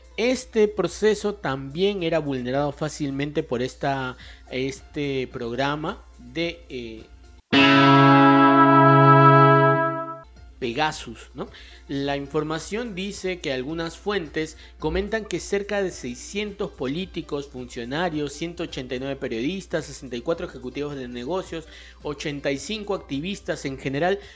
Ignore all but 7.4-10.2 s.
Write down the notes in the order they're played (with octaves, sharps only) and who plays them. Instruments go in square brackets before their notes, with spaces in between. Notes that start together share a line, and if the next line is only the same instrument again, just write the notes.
[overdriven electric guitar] C#3 [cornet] E4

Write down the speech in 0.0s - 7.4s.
este proceso también era vulnerado fácilmente por esta, este programa de eh,